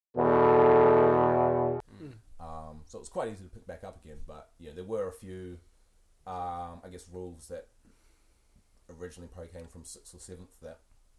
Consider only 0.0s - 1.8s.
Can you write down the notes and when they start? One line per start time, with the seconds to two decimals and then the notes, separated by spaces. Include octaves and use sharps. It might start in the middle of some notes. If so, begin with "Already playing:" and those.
0.17 E2 B2 A4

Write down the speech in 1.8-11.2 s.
Mm. Um, so it was quite easy to pick back up again. But yeah, there were a few, um, I guess, rules that originally probably came from sixth or seventh that